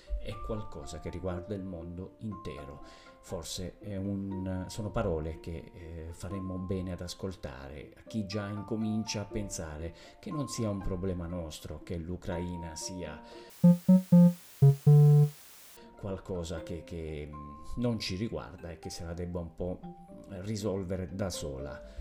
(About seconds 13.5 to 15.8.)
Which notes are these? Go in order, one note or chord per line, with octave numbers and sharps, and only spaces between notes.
F3
F#3
F3
C#3
D3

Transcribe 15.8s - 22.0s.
qualcosa che, che non ci riguarda e che se la debba un po' risolvere da sola.